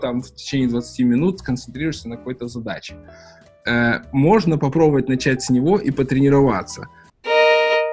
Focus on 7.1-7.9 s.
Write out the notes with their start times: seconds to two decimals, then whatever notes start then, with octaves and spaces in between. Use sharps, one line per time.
7.26 A#4 D#5